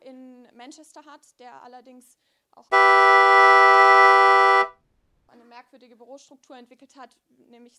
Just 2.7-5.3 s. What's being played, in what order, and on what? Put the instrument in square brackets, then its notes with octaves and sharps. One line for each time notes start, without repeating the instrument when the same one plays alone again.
[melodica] G4 B4 E5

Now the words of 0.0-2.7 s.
in Manchester hat, der allerdings auch